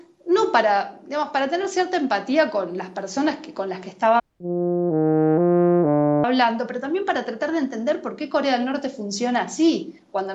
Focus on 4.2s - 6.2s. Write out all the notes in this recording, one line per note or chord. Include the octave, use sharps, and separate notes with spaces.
F3
D#3
F3
D3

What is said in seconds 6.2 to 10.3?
hablando, pero también para tratar de entender por qué Corea del Norte funciona así, cuando